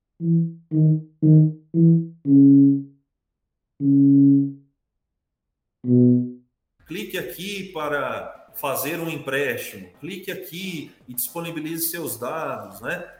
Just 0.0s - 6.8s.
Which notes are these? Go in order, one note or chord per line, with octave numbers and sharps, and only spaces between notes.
E3
D#3
D#3
E3
C#3
C#3
B2